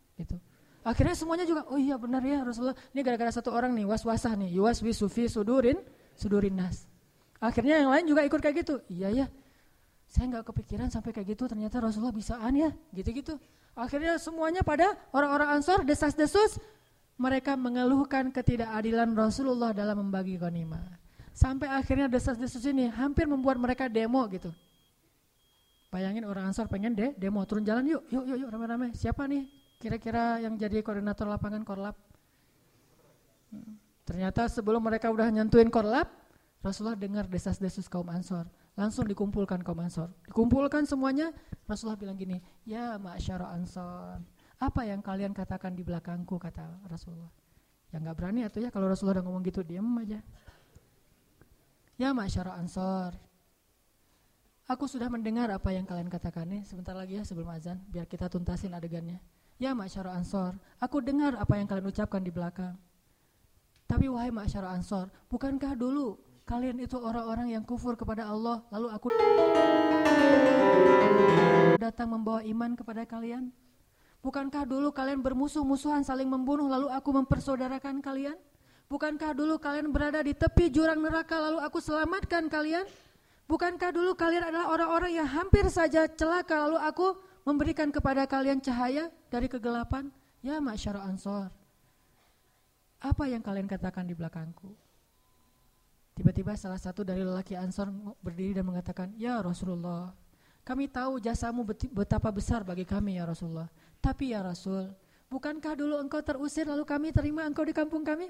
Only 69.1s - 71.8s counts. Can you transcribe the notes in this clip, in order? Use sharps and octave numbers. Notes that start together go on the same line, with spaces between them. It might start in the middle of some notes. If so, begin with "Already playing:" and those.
Already playing: A4 A#4
G#4
E4
D#4
D#4
D4
C#4
C4
C4
G3
F#3
G3
G#3
G3
E3
F3
E3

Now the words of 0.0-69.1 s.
gitu. Akhirnya semuanya juga, oh iya benar ya Rasulullah. Ini gara-gara satu orang nih, was-wasah nih, yuwas wisufi sudurin, sudurin nas. Akhirnya yang lain juga ikut kayak gitu, iya ya. Saya nggak kepikiran sampai kayak gitu, ternyata Rasulullah bisaan ya, gitu-gitu. Akhirnya semuanya pada orang-orang Ansor desas-desus mereka mengeluhkan ketidakadilan Rasulullah dalam membagi ghanimah. Sampai akhirnya desas-desus ini hampir membuat mereka demo gitu. Bayangin orang Ansor pengen deh demo turun jalan yuk, yuk, yuk, yuk rame-rame. Siapa nih kira-kira yang jadi koordinator lapangan korlap? Hmm. Ternyata sebelum mereka udah nyentuhin korlap, Rasulullah dengar desas-desus kaum Ansor. Langsung dikumpulkan kaum Ansor. Dikumpulkan semuanya, Rasulullah bilang gini, ya ma'asyara Ansor, apa yang kalian katakan di belakangku, kata Rasulullah. Ya nggak berani atau ya kalau Rasulullah udah ngomong gitu, diam aja. Ya ma'asyara Ansor, Aku sudah mendengar apa yang kalian katakan nih sebentar lagi ya sebelum azan biar kita tuntasin adegannya. Ya masyarakat Ansor, aku dengar apa yang kalian ucapkan di belakang. Tapi wahai masyarakat Ansor, bukankah dulu kalian itu orang-orang yang kufur kepada Allah lalu aku